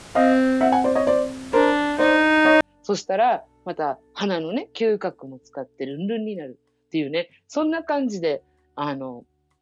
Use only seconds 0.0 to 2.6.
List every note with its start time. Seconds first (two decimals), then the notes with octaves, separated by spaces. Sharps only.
0.15 C4 D#5 F5
0.61 E5 F#5
0.72 F#5 G#5
0.84 C5 D5
0.95 C#5 D#5
1.07 C5 D5
1.53 D4 A#4 C5
1.99 D#4 C5 D5
2.45 C#5 D#5